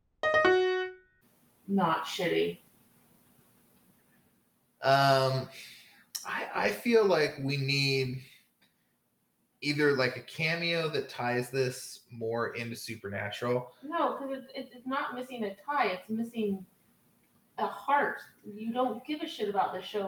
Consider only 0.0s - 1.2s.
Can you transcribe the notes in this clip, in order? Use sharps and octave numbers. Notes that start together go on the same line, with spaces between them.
D#5
D#5
F#4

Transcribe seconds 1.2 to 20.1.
not shitty. Um, I I feel like we need either like a cameo that ties this more into Supernatural. No, because it's, it's it's not missing a tie. It's missing a heart. You don't give a shit about this show.